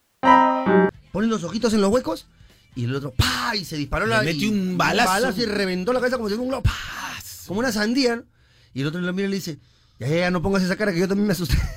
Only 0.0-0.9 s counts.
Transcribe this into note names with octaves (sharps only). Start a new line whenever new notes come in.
C4 D#5 A#5 B5
G#2 F#3 G3